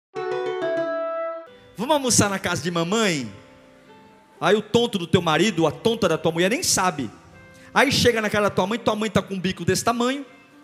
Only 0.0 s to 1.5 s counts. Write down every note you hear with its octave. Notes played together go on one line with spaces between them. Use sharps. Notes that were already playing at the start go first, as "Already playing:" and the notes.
F#4 A4
B4
A4
E4
E4 E5